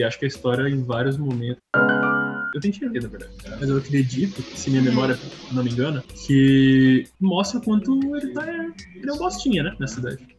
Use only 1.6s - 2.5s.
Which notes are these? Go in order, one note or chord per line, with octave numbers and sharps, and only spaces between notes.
C#3 G#3 B3 F6
F#6
D6